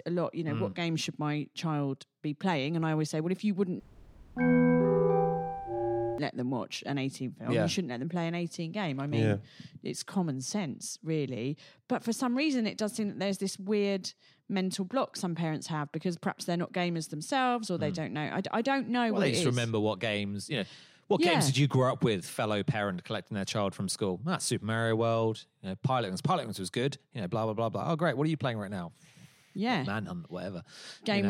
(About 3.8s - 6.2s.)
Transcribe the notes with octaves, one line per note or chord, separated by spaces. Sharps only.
E3 B3 G6 C#7
G4 G#4
G5
A#2